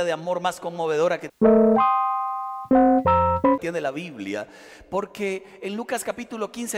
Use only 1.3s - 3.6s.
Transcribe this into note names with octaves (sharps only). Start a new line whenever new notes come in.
A3 A4 A#4 D#5 E5
G5 C6 D#6
C4 C5 F#5
F2 C5 A#5 E6
C#4 C5 B5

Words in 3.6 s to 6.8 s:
tiene la Biblia, porque en Lucas capítulo 15